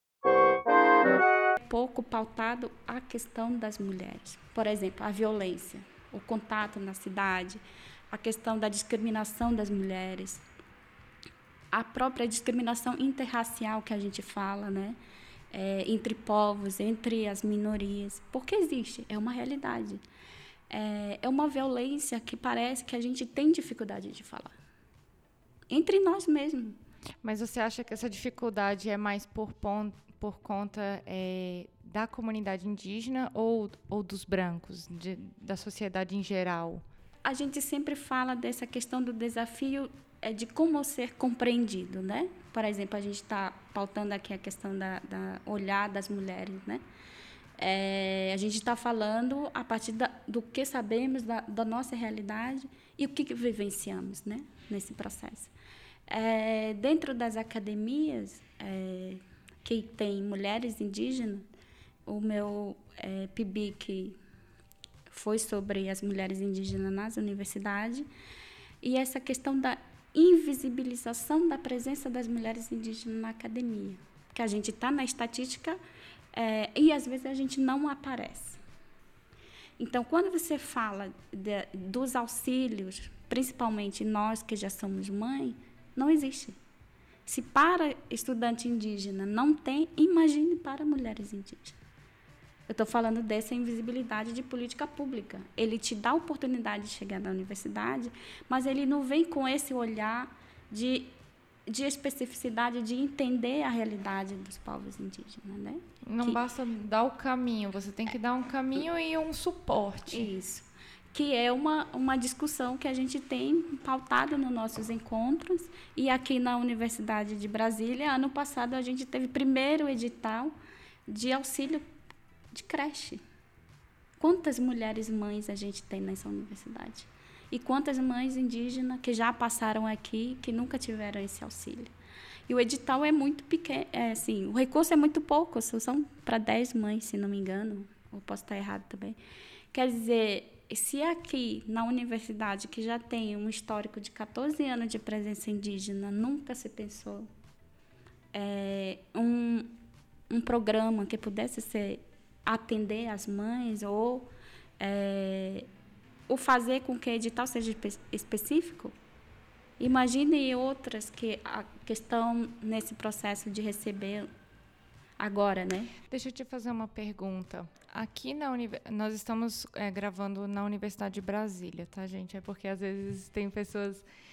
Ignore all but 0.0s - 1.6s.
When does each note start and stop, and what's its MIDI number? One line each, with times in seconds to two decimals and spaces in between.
0.23 0.52 36
0.23 0.52 59
0.23 0.52 72
0.23 0.52 85
0.66 1.00 58
0.66 1.00 62
0.66 1.00 64
0.66 1.00 68
0.66 1.00 72
1.03 1.14 43
1.03 1.14 51
1.03 1.14 54
1.03 1.14 60
1.03 1.14 66
1.19 1.52 66
1.19 1.52 68
1.19 1.52 75
1.19 1.52 78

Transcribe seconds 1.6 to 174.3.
pouco pautado a questão das mulheres. Por exemplo, a violência, o contato na cidade, a questão da discriminação das mulheres, a própria discriminação interracial que a gente fala, né? É, entre povos, entre as minorias, porque existe, é uma realidade. É, é uma violência que parece que a gente tem dificuldade de falar. Entre nós mesmos. Mas você acha que essa dificuldade é mais por, por conta é, da comunidade indígena ou, ou dos brancos, de, da sociedade em geral? A gente sempre fala dessa questão do desafio é de como ser compreendido, né? Por exemplo, a gente está pautando aqui a questão da, da olhar das mulheres, né? É, a gente está falando a partir da, do que sabemos da, da, nossa realidade e o que, que vivenciamos, né? Nesse processo. É, dentro das academias é, que tem mulheres indígenas, o meu é, PIBIC foi sobre as mulheres indígenas nas universidades e essa questão da invisibilização da presença das mulheres indígenas na academia. Que a gente está na estatística é, e às vezes a gente não aparece. Então, quando você fala de, dos auxílios, principalmente nós que já somos mãe, não existe. Se para estudante indígena não tem, imagine para mulheres indígenas. Eu estou falando dessa invisibilidade de política pública. Ele te dá a oportunidade de chegar na universidade, mas ele não vem com esse olhar de, de especificidade, de entender a realidade dos povos indígenas. Né? Não que, basta dar o caminho, você tem que dar um caminho e um suporte. Isso que é uma, uma discussão que a gente tem pautado nos nossos encontros. E aqui na Universidade de Brasília, ano passado, a gente teve primeiro edital de auxílio de creche. Quantas mulheres mães a gente tem nessa universidade? E quantas mães indígenas que já passaram aqui que nunca tiveram esse auxílio? E o edital é muito pequeno, é, assim, o recurso é muito pouco, são para 10 mães, se não me engano, ou posso estar errado também. Quer dizer, se aqui na universidade, que já tem um histórico de 14 anos de presença indígena, nunca se pensou é, um, um programa que pudesse ser atender as mães ou é, o fazer com que o edital seja específico, imagine outras que, que estão nesse processo de receber agora, né? Deixa eu te fazer uma pergunta. Aqui na nós estamos é, gravando na Universidade de Brasília, tá, gente? É porque às vezes tem pessoas